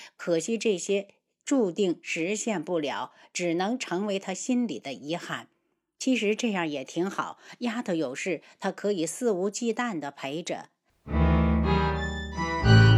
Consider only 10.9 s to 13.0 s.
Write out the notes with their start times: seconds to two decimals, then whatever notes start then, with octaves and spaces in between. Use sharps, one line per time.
11.09 D2 D#3 E3 A3
11.62 D#3 F#3 G3 G#4
11.97 A6
12.34 E3 B5
12.64 A1 C#3 E4 G4 G5 F#6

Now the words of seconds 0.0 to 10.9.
可惜这些注定实现不了，只能成为他心里的遗憾。其实这样也挺好，丫头有事，他可以肆无忌惮地陪着。